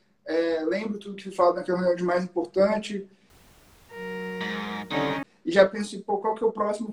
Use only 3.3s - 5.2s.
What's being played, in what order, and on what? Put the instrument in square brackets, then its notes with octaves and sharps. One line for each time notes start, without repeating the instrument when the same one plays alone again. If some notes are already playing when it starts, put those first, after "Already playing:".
[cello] F#3 A#4
[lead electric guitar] G#2
[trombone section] C2 D3 [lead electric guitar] D#3 [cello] C#4 D#4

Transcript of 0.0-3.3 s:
é, lembro tudo que falado naquela reunião de mais importante